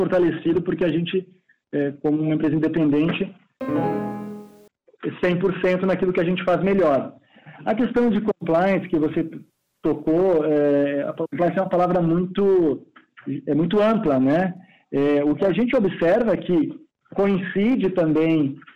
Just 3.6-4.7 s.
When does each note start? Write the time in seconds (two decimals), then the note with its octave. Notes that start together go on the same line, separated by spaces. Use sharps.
3.61 C4
3.68 D3
3.76 E3
3.83 G#3